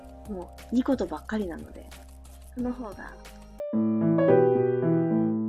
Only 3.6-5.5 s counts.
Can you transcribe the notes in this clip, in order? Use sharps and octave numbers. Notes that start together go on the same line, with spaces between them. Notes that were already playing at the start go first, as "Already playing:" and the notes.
Already playing: D5
A2
E3
C#5
B2 G4 B4
B2
E3
A2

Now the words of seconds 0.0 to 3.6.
もういいことばっかりなので、その方が